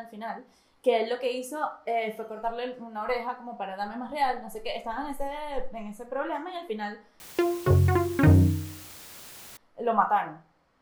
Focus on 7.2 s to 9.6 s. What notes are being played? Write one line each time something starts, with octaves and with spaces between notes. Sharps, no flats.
F4
F#2 C#3 F#4
F#4
F4
C#4
F#2 D#3 D#4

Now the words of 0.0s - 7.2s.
al final, que él lo que hizo eh, fue cortarle una oreja como para darme más real, no sé qué, estaban en ese, en ese problema y al final